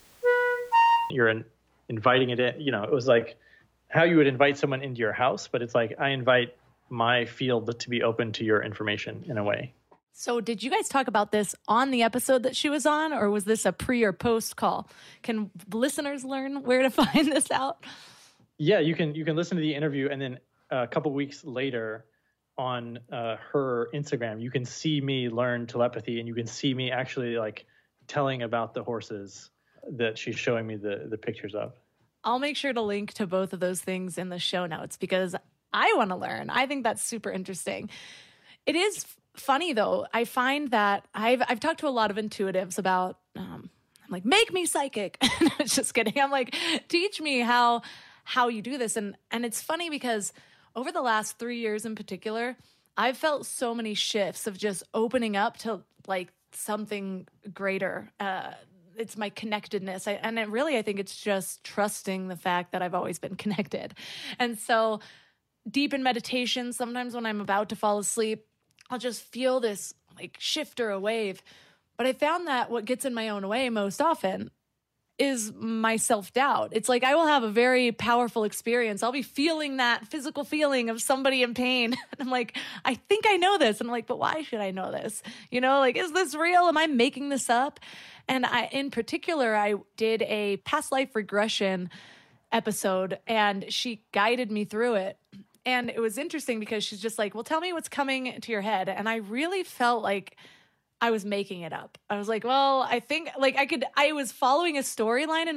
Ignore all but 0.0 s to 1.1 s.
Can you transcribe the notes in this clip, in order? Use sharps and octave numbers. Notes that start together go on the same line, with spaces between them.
B4
A#5 C6